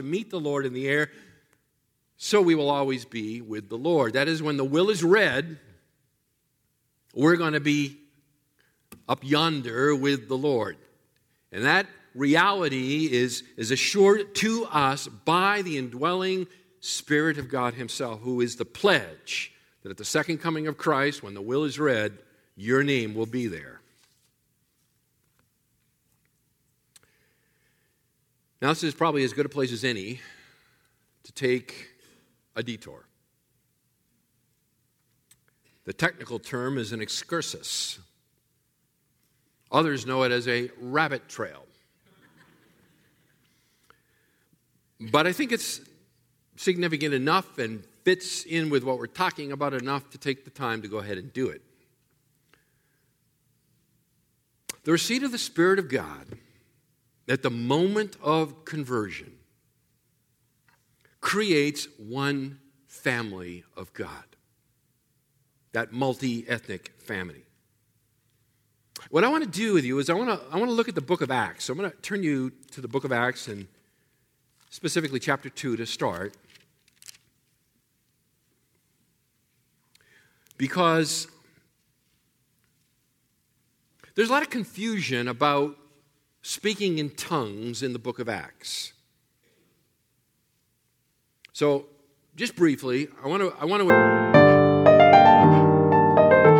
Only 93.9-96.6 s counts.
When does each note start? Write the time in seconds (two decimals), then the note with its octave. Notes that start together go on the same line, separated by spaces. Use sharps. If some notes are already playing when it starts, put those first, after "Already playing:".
Already playing: A2 F4 G4 A4 A#4 C5
94.34 G2 D3 D5
94.86 D#5
95.00 F5
95.13 G5
95.25 A5
95.39 G2 D#3
95.92 A5
96.17 D#5
96.31 C5
96.44 D#3 A4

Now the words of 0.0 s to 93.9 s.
meet the Lord in the air. So we will always be with the Lord. That is, when the will is read, we're going to be up yonder with the Lord. And that reality is, is assured to us by the indwelling Spirit of God Himself, who is the pledge that at the second coming of Christ, when the will is read, your name will be there. Now, this is probably as good a place as any to take a detour. The technical term is an excursus. Others know it as a rabbit trail. But I think it's significant enough and fits in with what we're talking about enough to take the time to go ahead and do it. The receipt of the Spirit of God at the moment of conversion creates one family of God, that multi ethnic family. What I want to do with you is I want to, I want to look at the book of Acts. So I'm going to turn you to the book of Acts and specifically chapter 2 to start. Because there's a lot of confusion about speaking in tongues in the book of Acts. So, just briefly, I want to, I want to